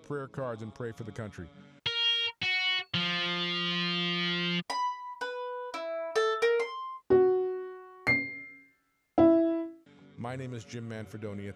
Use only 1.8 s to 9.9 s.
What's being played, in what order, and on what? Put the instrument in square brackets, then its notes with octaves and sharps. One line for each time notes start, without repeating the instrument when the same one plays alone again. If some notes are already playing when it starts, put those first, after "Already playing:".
[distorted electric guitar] A#4
F#4
F3
[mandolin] B5
B4
E4
A4
A#4
C6
[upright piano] F#4
C7
E4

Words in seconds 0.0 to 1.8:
prayer cards and pray for the country.